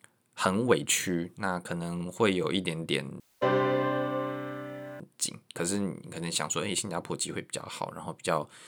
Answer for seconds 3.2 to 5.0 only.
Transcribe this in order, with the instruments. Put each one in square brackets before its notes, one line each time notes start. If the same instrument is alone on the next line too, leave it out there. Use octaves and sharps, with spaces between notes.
[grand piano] C3 G3 D4 G4 D5 [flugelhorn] C5